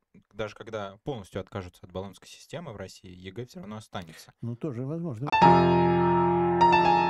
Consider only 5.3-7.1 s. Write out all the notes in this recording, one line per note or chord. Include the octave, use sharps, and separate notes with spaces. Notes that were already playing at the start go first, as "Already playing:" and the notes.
A5
F2 C3 F3 G#5 A#5
A#5
A5
G#5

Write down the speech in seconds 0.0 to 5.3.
даже когда полностью откажутся от болонской системы в России, ЕГЭ все равно останется. Ну, тоже возможно.